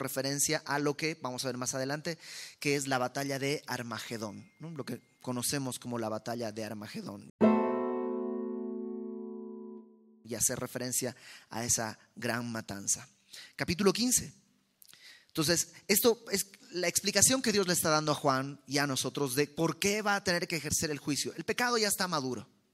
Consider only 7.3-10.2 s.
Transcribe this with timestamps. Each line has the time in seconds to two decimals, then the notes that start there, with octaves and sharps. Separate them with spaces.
7.41 A3 B3 F#4 A4 C5 E5